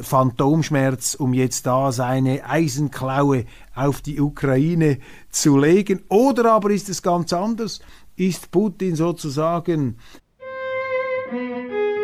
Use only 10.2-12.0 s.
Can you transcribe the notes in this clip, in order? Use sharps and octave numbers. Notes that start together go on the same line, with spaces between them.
C5
B3
G#4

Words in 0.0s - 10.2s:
Phantomschmerz, um jetzt da seine Eisenklaue auf die Ukraine zu legen? Oder aber ist es ganz anders? Ist Putin sozusagen